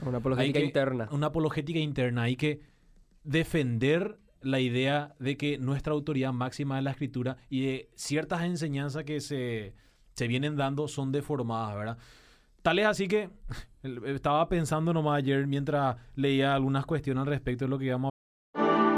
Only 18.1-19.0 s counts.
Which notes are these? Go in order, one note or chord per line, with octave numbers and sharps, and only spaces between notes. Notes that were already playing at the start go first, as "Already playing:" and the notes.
E3 A3 D4 G4 D5